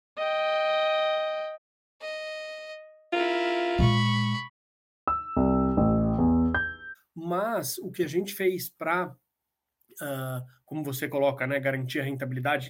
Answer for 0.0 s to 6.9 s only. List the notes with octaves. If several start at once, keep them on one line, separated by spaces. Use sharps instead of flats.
D#5 G5
D#5
E4 F4 A#4
A#2 G#3 B5 C#6
E6
C2
A1
E2
G6